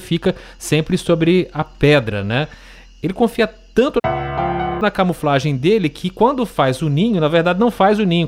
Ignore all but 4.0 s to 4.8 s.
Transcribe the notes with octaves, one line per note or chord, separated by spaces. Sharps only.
C#2 E5 F#5
F3 F5 G5
F#5